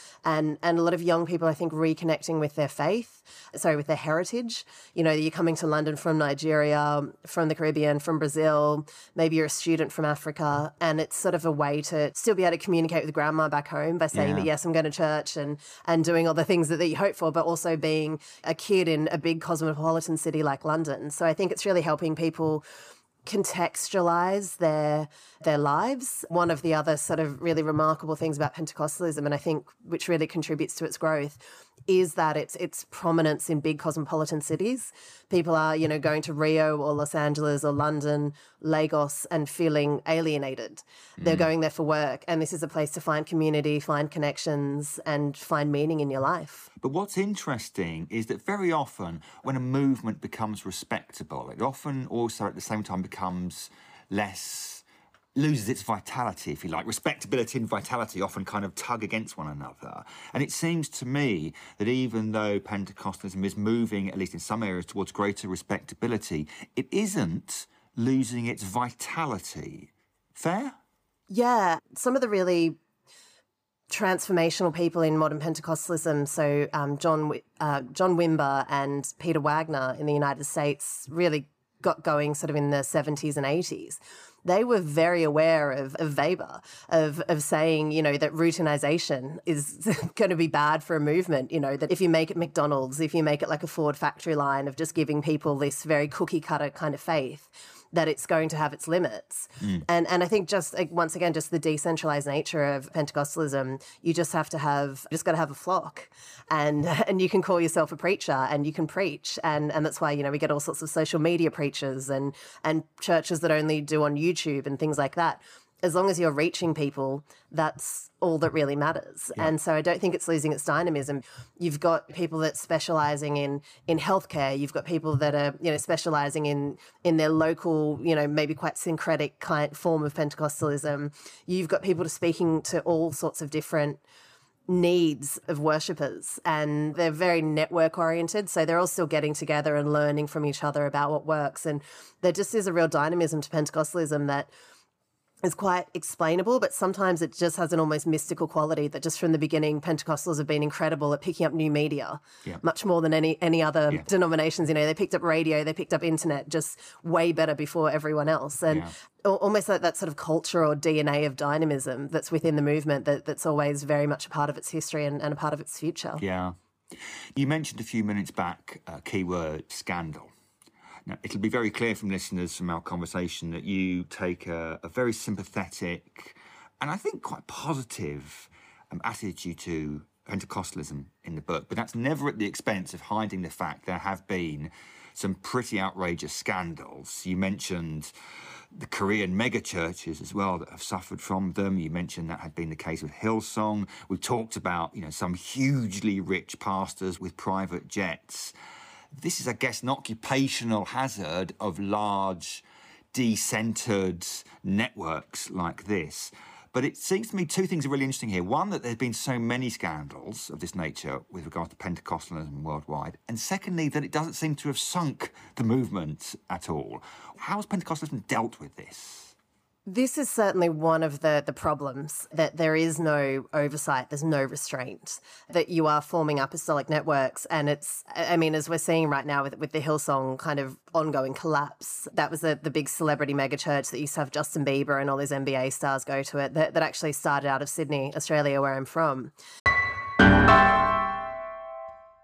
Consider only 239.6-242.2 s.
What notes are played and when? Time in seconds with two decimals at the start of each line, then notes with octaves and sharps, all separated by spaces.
239.66 C#6 B6
240.19 D1 A#1 D3 G3 F#6 G6
240.48 E5 G5 C6 C#6 E6 A6